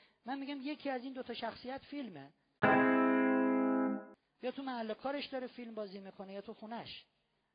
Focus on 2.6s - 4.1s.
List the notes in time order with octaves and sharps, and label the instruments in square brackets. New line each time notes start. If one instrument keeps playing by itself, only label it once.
[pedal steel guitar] G#3 C4 E4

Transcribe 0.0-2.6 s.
من میگم یکی از این دوتا شخصیت فیلمه.